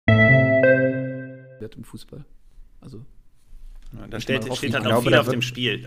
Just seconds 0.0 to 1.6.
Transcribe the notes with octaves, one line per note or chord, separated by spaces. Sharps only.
A2 E5
C3
C5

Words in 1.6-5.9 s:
wird im Fußball. Also. Ja, da steht, steht halt auch viel auf dem Spiel.